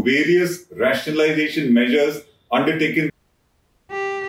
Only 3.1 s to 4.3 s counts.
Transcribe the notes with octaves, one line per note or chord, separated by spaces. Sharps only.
G4